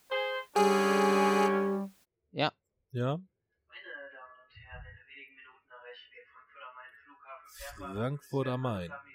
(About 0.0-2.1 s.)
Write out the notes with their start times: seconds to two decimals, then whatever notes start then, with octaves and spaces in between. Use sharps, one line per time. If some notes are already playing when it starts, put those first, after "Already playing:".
0.11 G#4 C5
0.56 F#2 D3 G3 C#4 G4 G#4